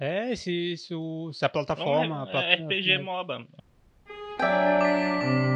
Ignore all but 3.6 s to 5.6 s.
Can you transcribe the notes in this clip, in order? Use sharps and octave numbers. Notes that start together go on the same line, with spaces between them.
G#4
F#3 D4 D5 E5 G5 G#5
D6 B6
C3 D6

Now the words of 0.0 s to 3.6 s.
É, se, se, o- se a plataforma. Não, a é, é RPG MOBA.